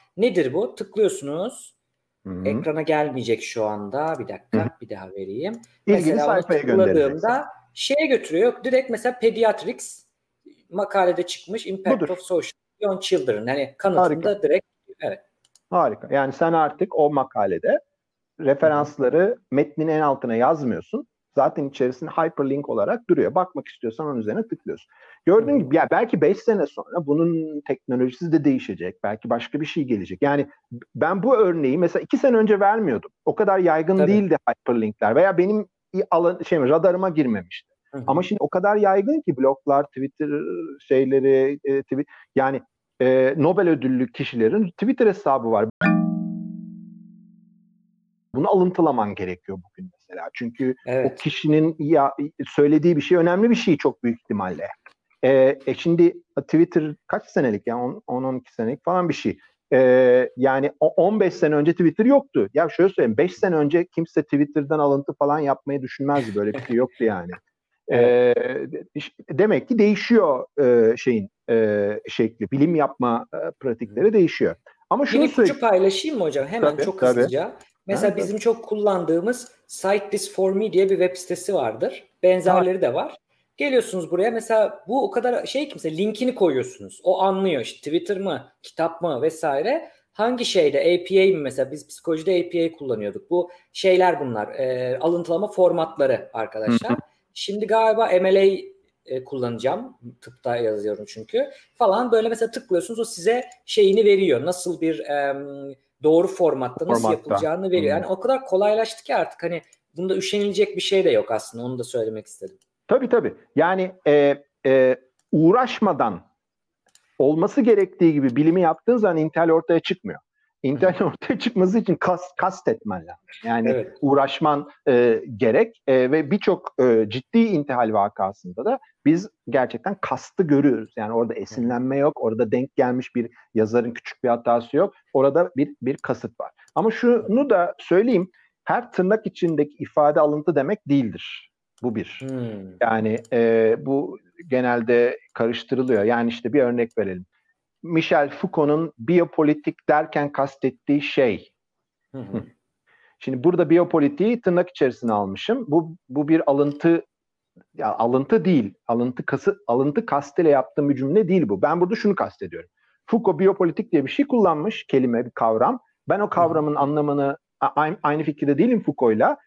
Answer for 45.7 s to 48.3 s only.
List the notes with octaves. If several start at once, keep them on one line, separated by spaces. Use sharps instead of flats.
F3 G3 A3 D#4